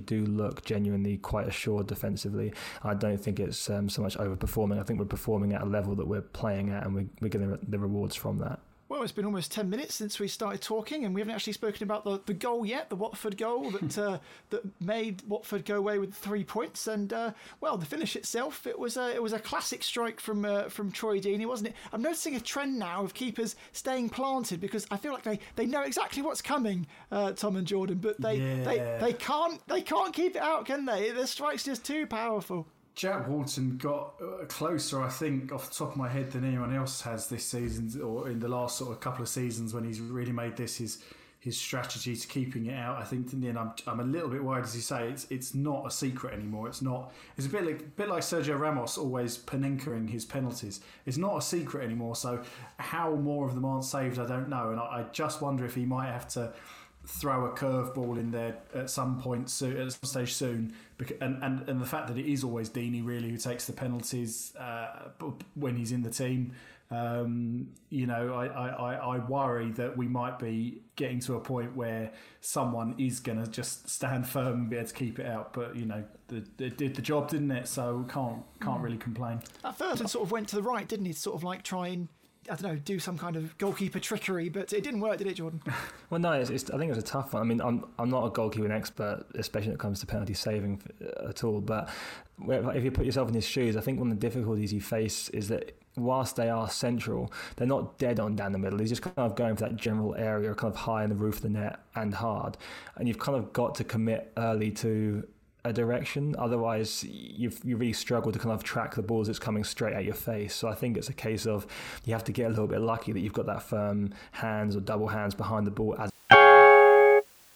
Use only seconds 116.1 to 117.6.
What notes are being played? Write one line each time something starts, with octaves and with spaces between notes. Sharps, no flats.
G#4 C#5 F5 G5